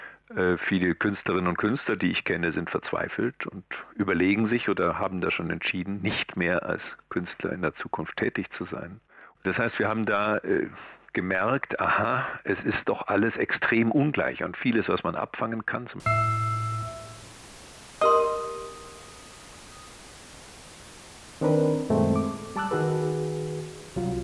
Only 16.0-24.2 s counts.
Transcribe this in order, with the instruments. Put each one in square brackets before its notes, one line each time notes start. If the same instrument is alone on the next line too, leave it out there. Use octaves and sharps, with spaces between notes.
[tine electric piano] A2 E5 E6 C7
[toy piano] G4 A#4 C6 [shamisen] D#5 [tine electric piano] D#6
[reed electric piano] D#3 C4 D4 A#4 B4
F#2 A#2 D#3 G#3 A3 C4
D6
G3 A5 D6 E6 F#6
D#3 F#4 G#4 B4
C2 F#3 G3 F4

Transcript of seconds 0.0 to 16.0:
Äh, viele Künstlerinnen und Künstler, die ich kenne, sind verzweifelt und überlegen sich oder haben da schon entschieden, nicht mehr als Künstler in der Zukunft tätig zu sein. Das heißt, wir haben da äh, gemerkt, aha, es ist doch alles extrem ungleich und vieles, was man abfangen kann, zum